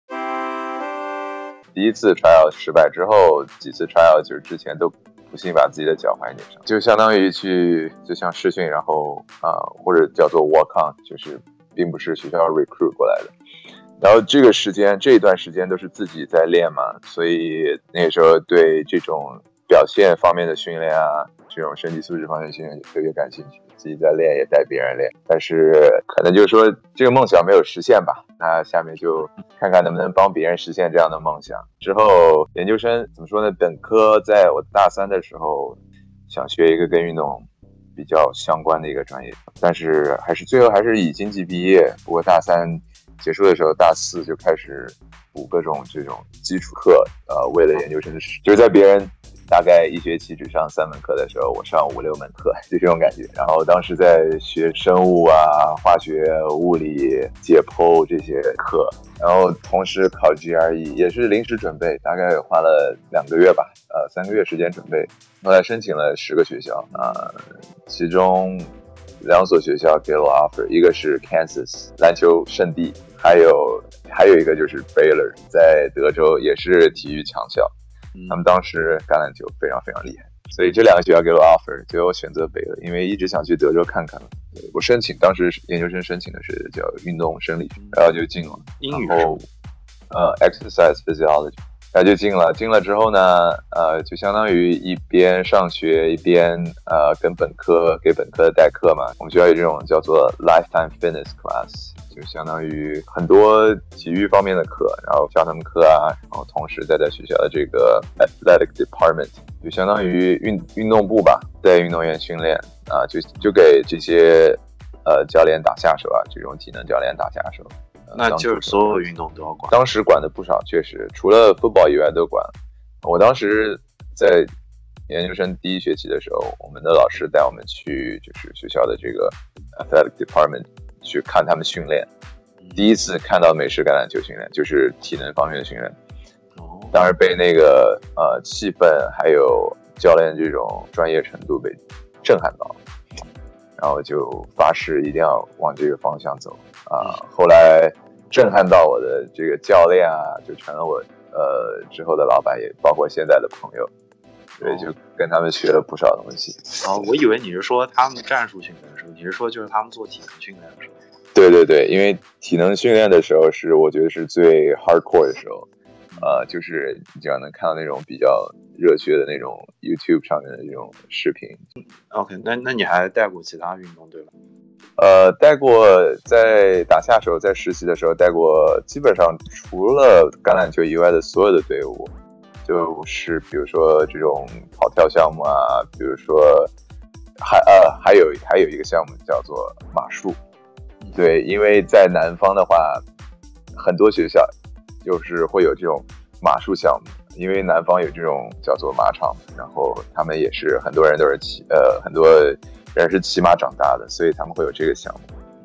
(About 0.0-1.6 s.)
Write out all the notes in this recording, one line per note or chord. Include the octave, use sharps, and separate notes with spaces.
C4 E4 G4 C5
D4 G4 C5